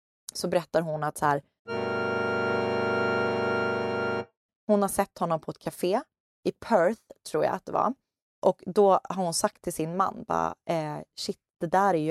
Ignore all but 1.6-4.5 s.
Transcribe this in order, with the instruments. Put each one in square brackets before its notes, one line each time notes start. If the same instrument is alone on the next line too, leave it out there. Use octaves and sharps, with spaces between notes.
[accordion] G2 B2 A3 A#4 F6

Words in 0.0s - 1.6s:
så berättar hon att så här,